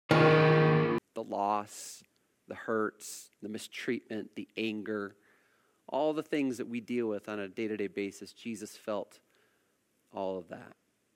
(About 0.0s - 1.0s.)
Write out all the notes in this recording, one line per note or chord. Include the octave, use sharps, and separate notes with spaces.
D#3 A#3 F4 G#4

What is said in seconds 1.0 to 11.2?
the loss, the hurts, the mistreatment, the anger, all the things that we deal with on a day to day basis. Jesus felt all of that.